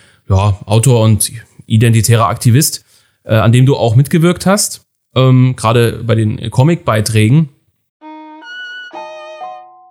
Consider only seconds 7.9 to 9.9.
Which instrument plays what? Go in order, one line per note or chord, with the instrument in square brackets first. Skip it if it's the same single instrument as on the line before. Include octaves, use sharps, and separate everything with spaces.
[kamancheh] D#4
F#6
[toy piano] F4 G5 A5 [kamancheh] D#5
[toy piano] F#5 C6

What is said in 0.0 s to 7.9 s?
ja, Autor und identitärer Aktivist, äh, an dem du auch mitgewirkt hast, ähm, gerade bei den Comic-Beiträgen.